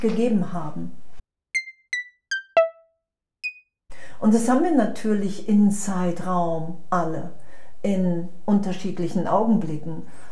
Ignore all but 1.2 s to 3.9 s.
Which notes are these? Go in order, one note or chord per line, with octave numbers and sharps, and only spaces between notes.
C7
B6
G6
E5
D#7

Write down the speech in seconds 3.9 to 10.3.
Und das haben wir natürlich in Zeitraum alle, in unterschiedlichen Augenblicken.